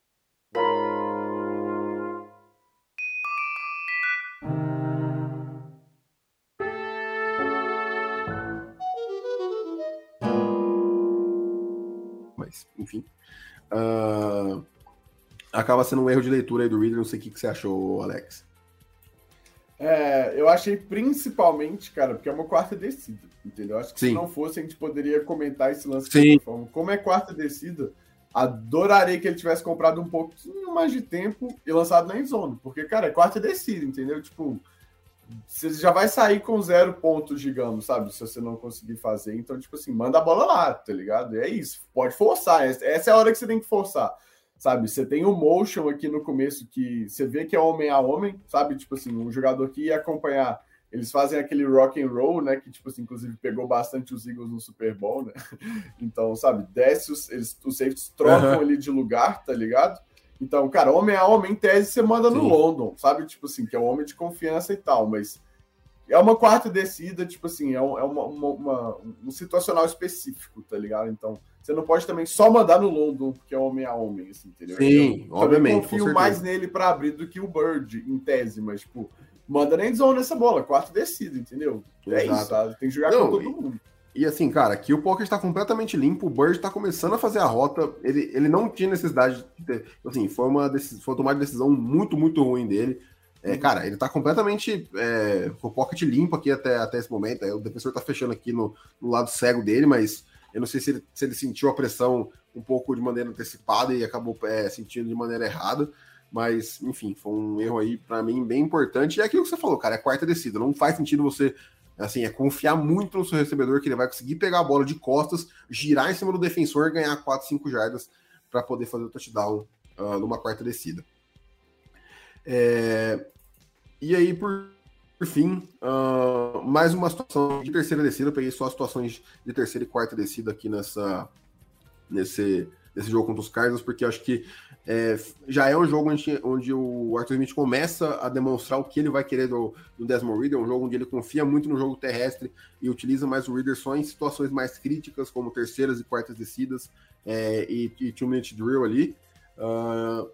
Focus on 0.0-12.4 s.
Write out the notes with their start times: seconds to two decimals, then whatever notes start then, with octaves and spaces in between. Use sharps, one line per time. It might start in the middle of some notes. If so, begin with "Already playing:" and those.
0.55 G#2 F4 A#4 C#5 A#5 B5
2.98 D#7
3.25 D6
3.38 D7
3.56 D6
3.88 B6
4.03 F#6
4.43 C3 D#3
6.60 A3 G4 A4
7.38 C#4 F#4 G#4
8.27 A1 F#6
8.80 F#5
8.95 A#4
9.08 G4
9.22 B4
9.38 F#4
9.50 A4
9.64 E4
9.78 D#5
10.21 G3 G#3 A#3 B3 F4